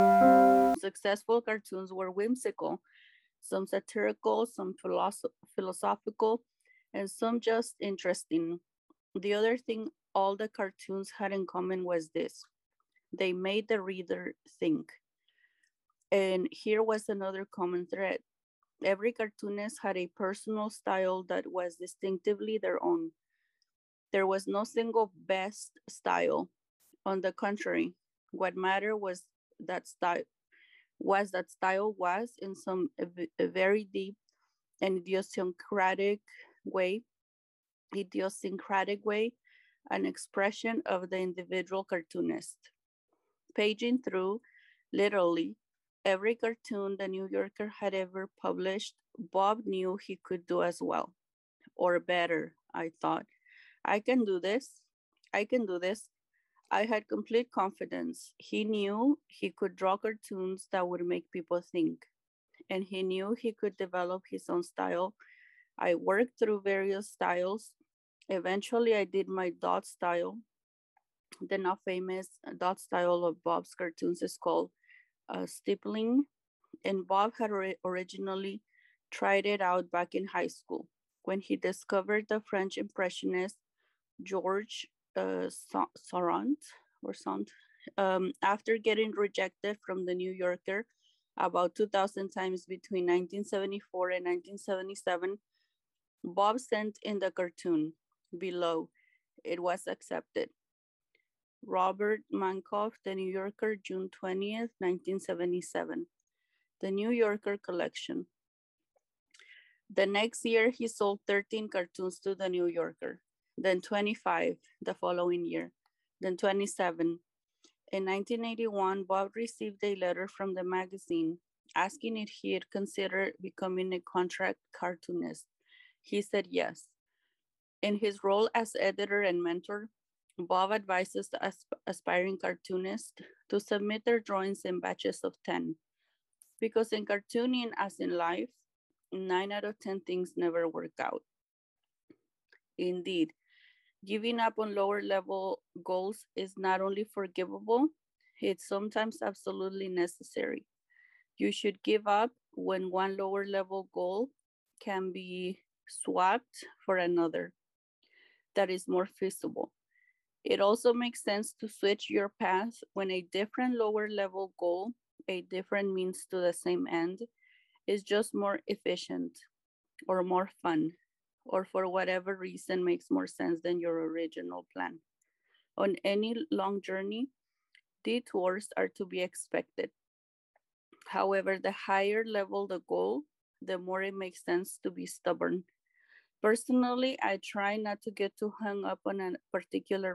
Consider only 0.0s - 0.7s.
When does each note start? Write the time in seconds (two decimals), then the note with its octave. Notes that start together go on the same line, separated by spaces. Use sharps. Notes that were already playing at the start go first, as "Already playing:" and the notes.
Already playing: G3 F5
0.21 C4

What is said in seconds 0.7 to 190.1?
successful cartoons were whimsical, some satirical, some philosoph philosophical, and some just interesting. The other thing all the cartoons had in common was this. They made the reader think. And here was another common thread. Every cartoonist had a personal style that was distinctively their own. There was no single best style. On the contrary, what mattered was that style was that style was in some very deep and idiosyncratic way, idiosyncratic way, an expression of the individual cartoonist. Paging through literally every cartoon the New Yorker had ever published, Bob knew he could do as well, or better, I thought. I can do this. I can do this. I had complete confidence. He knew he could draw cartoons that would make people think, and he knew he could develop his own style. I worked through various styles Eventually, I did my dot style. The now famous dot style of Bob's cartoons is called uh, stippling. And Bob had originally tried it out back in high school when he discovered the French Impressionist George uh, or Sant. Um, after getting rejected from the New Yorker about 2,000 times between 1974 and 1977, Bob sent in the cartoon below. It was accepted. Robert Mankoff, The New Yorker, June 20th, 1977. The New Yorker Collection. The next year, he sold 13 cartoons to The New Yorker, then 25 the following year, then 27. In 1981, Bob received a letter from the magazine asking if he had considered becoming a contract cartoonist. He said yes. In his role as editor and mentor, Bob advises the aspiring cartoonists to submit their drawings in batches of 10. Because in cartooning, as in life, nine out of 10 things never work out. Indeed, giving up on lower level goals is not only forgivable, it's sometimes absolutely necessary. You should give up when one lower level goal can be swapped for another that is more feasible. It also makes sense to switch your path when a different lower level goal, a different means to the same end, is just more efficient or more fun, or for whatever reason makes more sense than your original plan. On any long journey, detours are to be expected. However, the higher level the goal, the more it makes sense to be stubborn Personally, I try not to get too hung up on a particular